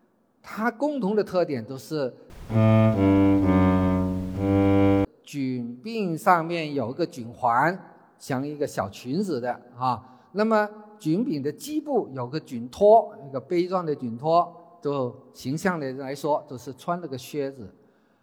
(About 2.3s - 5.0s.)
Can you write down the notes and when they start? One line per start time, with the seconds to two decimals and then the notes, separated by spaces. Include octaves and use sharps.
2.51 A2
2.98 G2
3.45 F#2
4.39 G2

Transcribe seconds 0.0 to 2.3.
它共同的特点都是